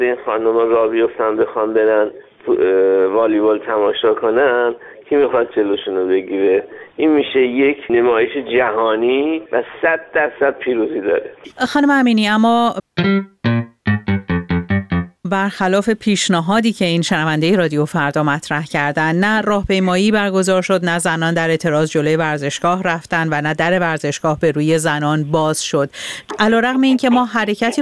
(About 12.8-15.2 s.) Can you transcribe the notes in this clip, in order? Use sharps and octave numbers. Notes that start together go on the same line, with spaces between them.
F3
G3
A#2
G#2
G2
F2
F2
G2
F2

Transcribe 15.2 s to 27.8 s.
برخلاف پیشنهادی که این شنونده رادیو فردا مطرح کردن نه راهپیمایی برگزار شد نه زنان در اعتراض جلوی ورزشگاه رفتن و نه در ورزشگاه به روی زنان باز شد. علیرغم اینکه ما حرکتی